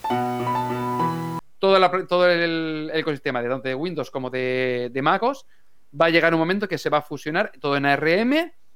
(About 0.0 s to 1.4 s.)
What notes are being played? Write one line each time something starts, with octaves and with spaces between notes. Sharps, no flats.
A5
B2 F#5
B2
B5
A5
B2
E3 B5